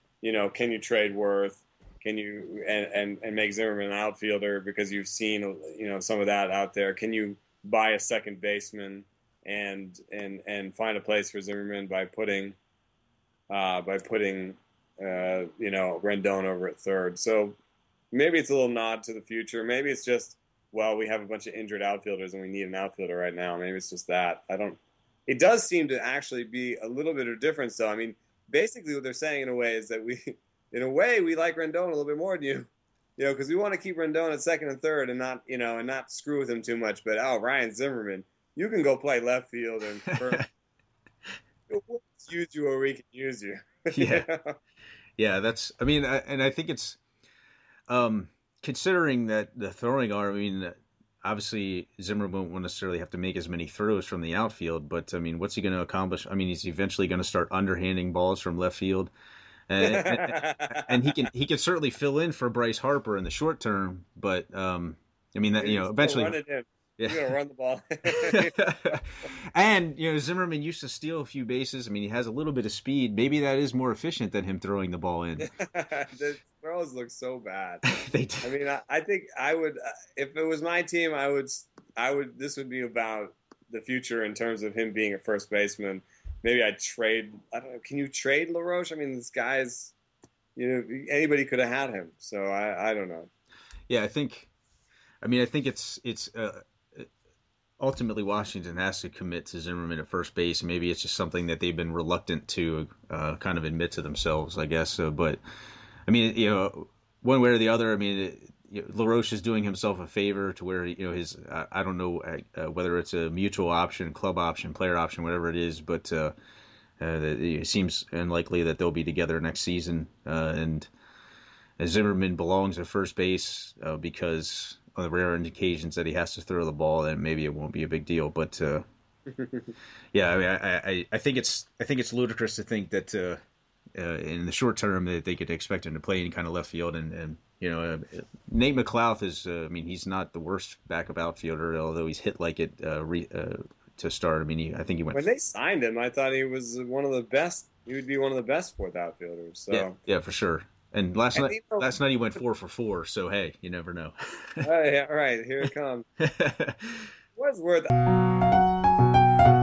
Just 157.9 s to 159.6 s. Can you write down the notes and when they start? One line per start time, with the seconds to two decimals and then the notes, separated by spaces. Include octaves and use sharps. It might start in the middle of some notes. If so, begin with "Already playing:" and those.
Already playing: B2 F5
158.06 F#3
158.41 F5
158.52 F#3 F#5
158.84 G#5
158.99 B2
159.14 G5
159.39 F5
159.45 B2 F#5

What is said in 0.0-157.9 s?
You know, can you trade Werth? Can you and, and, and make Zimmerman an outfielder because you've seen you know some of that out there? Can you buy a second baseman and and and find a place for Zimmerman by putting uh, by putting uh, you know Rendon over at third? So maybe it's a little nod to the future. Maybe it's just well, we have a bunch of injured outfielders and we need an outfielder right now. Maybe it's just that. I don't. It does seem to actually be a little bit of a difference, though. I mean, basically, what they're saying in a way is that we, in a way, we like Rendon a little bit more than you, you know, because we want to keep Rendon at second and third and not, you know, and not screw with him too much. But oh, Ryan Zimmerman, you can go play left field and we'll use you where we can use you. yeah, yeah. That's. I mean, I, and I think it's. Um, considering that the throwing arm, I mean, obviously Zimmer won't necessarily have to make as many throws from the outfield, but I mean, what's he going to accomplish? I mean, he's eventually going to start underhanding balls from left field. And, and, and, he can he can certainly fill in for Bryce Harper in the short term, but um, I mean that you know eventually yeah. You're gonna run the ball. and you know Zimmerman used to steal a few bases. I mean, he has a little bit of speed. Maybe that is more efficient than him throwing the ball in. the throws look so bad. they do. I mean, I, I, think I would uh, if it was my team, I would I would this would be about the future in terms of him being a first baseman. Maybe I'd trade. I don't know. Can you trade LaRoche? I mean, this guy's you know anybody could have had him. So I I don't know. Yeah, I think. I mean, I think it's it's. Uh, ultimately Washington has to commit to Zimmerman at first base. Maybe it's just something that they've been reluctant to uh, kind of admit to themselves, I guess. So, but I mean, you know, one way or the other, I mean, it, you know, LaRoche is doing himself a favor to where you know his I, I don't know uh, whether it's a mutual option, club option, player option, whatever it is, but uh, uh, it seems unlikely that they'll be together next season. Uh, and Zimmerman belongs at first base uh, because on the rare occasions that he has to throw the ball, then maybe it won't be a big deal. But uh, yeah, I mean, I, I, I, think it's I think it's ludicrous to think that uh, uh, in the short term that they could expect him to play any kind of left field. And, and you know, uh, Nate McLouth is uh, I mean he's not the worst backup outfielder, although he's hit like it uh, re, to start. I mean, he, I think he went. When they signed him, I thought he was one of the best. He would be one of the best fourth outfielders. So. Yeah, yeah, for sure. And last night, last night he went four for four. So hey, you never know. oh, yeah, right. Here it comes. was worth.